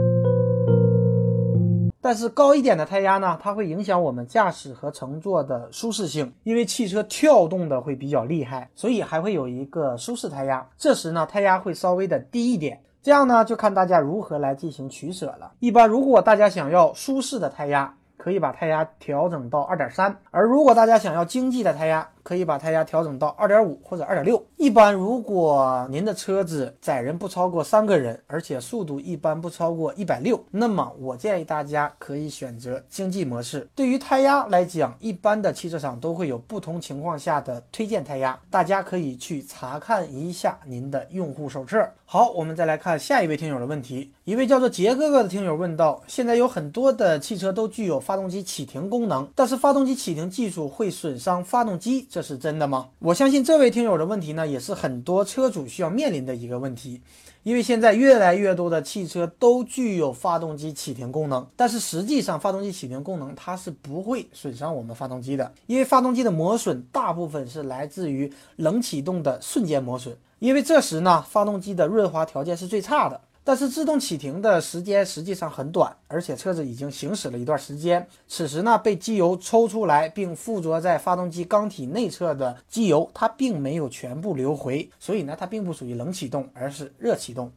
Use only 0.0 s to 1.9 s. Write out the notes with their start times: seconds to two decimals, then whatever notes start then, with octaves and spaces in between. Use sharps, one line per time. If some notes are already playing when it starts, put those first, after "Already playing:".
Already playing: A#2 F3 C5
0.25 B4
0.68 A#2 F3 A#4
1.55 A2 F3